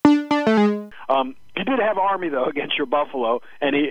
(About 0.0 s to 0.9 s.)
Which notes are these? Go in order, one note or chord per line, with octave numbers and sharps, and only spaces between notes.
D4
D4
A3
G#3